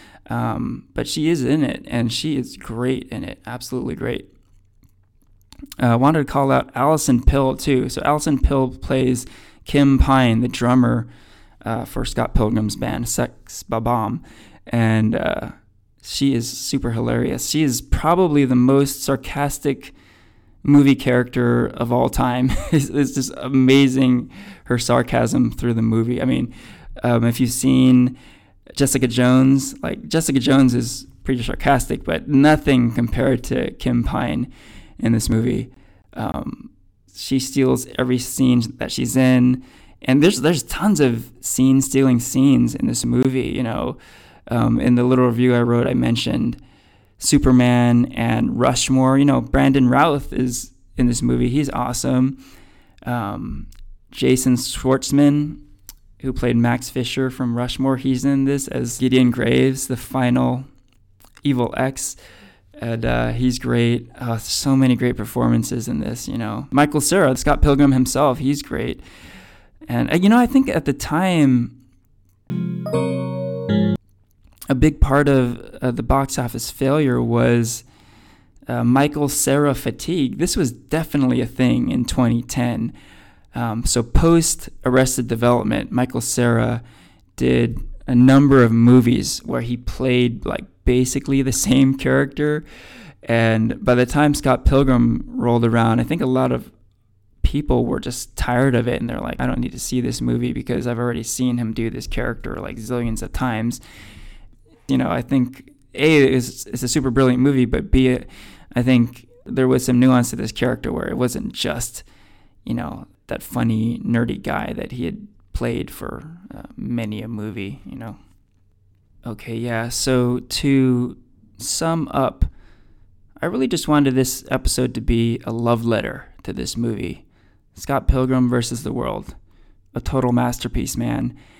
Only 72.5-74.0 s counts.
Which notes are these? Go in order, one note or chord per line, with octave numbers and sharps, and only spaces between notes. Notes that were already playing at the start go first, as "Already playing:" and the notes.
Already playing: C3 F3 G#3
D#5
C3 F#3 A#4 C#5
G#2 F3 G#3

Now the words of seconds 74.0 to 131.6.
a big part of uh, the box office failure was uh, Michael Cera fatigue. This was definitely a thing in 2010. Um, so post Arrested Development, Michael Cera did a number of movies where he played like basically the same character. And by the time Scott Pilgrim rolled around, I think a lot of people were just tired of it and they're like, I don't need to see this movie because I've already seen him do this character like zillions of times. You know, I think A is it's a super brilliant movie, but B I think there was some nuance to this character where it wasn't just, you know, that funny, nerdy guy that he had played for uh, many a movie, you know. Okay, yeah, so to sum up, I really just wanted this episode to be a love letter to this movie Scott Pilgrim versus the World, a total masterpiece, man.